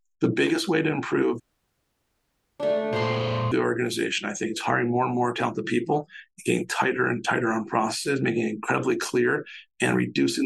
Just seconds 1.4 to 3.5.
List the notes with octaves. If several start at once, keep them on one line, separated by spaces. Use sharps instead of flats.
A3 D4
A#2 A4 C5 A#5 C6